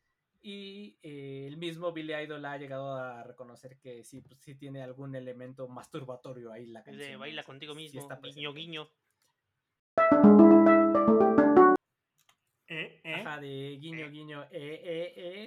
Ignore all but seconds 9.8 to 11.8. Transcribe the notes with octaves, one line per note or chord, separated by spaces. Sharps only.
E5
D4
G#3
E4
E4
E5
D5
A3
G4
D4
F#4